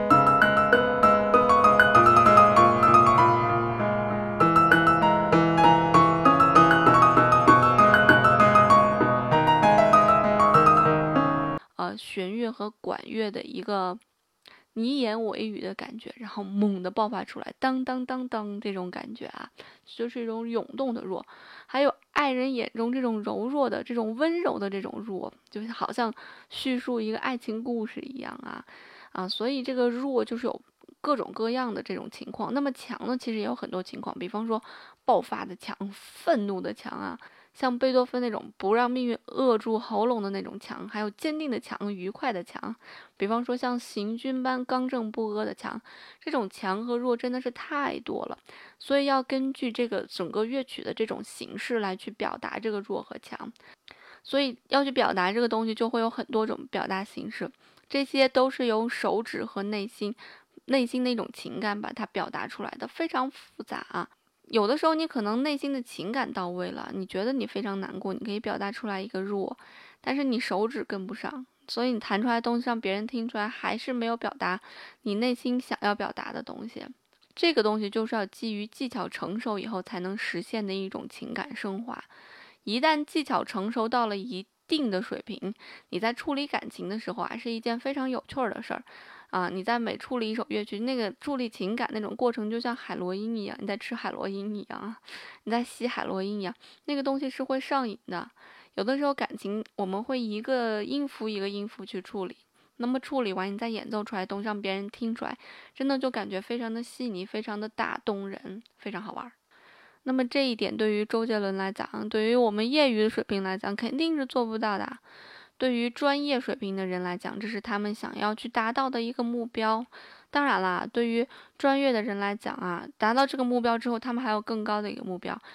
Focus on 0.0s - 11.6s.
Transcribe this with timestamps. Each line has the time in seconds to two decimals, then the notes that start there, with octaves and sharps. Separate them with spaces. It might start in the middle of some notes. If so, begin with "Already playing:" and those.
Already playing: G#3 B3
0.10 C#3 E6
0.27 E6
0.42 G#3 F#6
0.57 E6
0.72 B3 F#6
1.03 G#3 E6
1.34 B3 D#6
1.49 C#6
1.64 G#3 D#6
1.80 F#6
1.95 A#2 D#6
2.06 E6
2.17 D#6
2.26 G#3 E6
2.37 D#6
2.56 A#2 C#6
2.83 A#2 E6
2.94 D#6
3.06 C#6
3.18 A#2 B5
3.49 A#2
3.80 G#3
4.10 G#3
4.40 E3 E6
4.56 E6
4.71 E3 F#6
4.87 E6
5.02 G#3 A#5
5.32 E3
5.58 G#5
5.64 E3 A#5
5.94 E3 C#6
6.25 C#4 D#6
6.40 E6
6.55 E3 D#6
6.71 F#6
6.86 B2 E6
6.94 C#6
7.02 D#6
7.17 B2 E6
7.32 D#6
7.48 B2 C#6
7.63 E6
7.78 G#3 D#6
7.94 F#6
8.09 B2 F#6
8.24 E6
8.40 G#3 D#6
8.55 D#6
8.70 G#3 C#6
9.01 B2
9.31 D#3 A#5
9.47 A#5
9.62 G#3 G#5
9.78 E5
9.93 G#3 D#6
10.08 E6
10.24 G#3
10.40 C#6
10.54 D#3 E6
10.66 D#6
10.77 E6
10.85 D#3
11.15 C#4